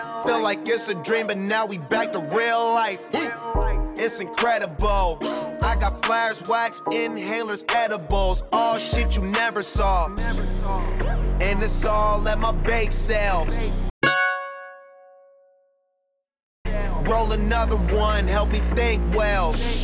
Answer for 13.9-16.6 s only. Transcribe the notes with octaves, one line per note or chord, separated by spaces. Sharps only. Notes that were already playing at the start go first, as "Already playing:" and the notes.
C#5 F#5